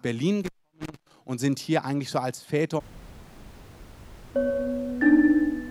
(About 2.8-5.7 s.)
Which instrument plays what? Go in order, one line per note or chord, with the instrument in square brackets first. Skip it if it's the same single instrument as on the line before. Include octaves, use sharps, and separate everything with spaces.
[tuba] B3 [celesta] C#5
[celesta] D4 D#4 A6